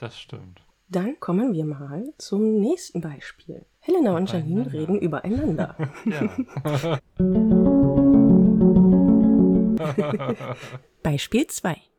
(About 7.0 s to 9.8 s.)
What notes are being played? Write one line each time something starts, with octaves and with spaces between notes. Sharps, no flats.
F#3
A3
F#3
C#4
C#3
C#4
A3
F#3
A3
F#3
F#3
C#4
A3
C#4
F#3
A3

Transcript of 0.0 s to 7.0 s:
Das stimmt. Dann kommen wir mal zum nächsten Beispiel. Helena und Janine reden übereinander.